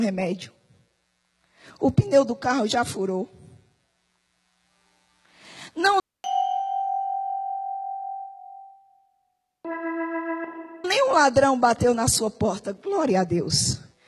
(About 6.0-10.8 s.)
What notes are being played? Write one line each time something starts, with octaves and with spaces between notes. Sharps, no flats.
F#5 G5
E4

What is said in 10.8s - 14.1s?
nenhum ladrão bateu na sua porta. Glória a Deus.